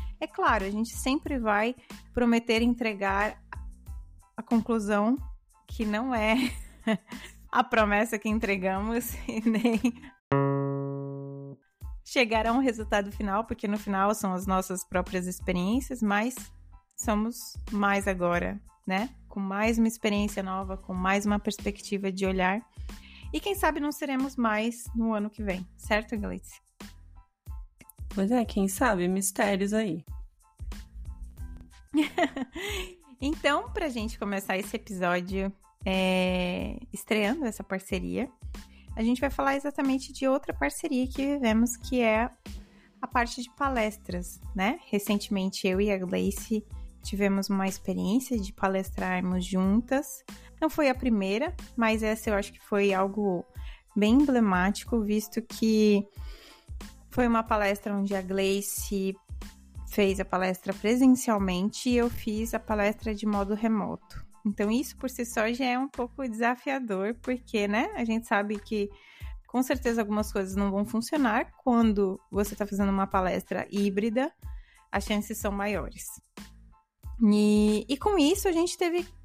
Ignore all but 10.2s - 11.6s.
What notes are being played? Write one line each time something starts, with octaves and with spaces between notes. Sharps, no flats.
C#3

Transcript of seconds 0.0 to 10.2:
É claro, a gente sempre vai prometer entregar a conclusão que não é a promessa que entregamos e nem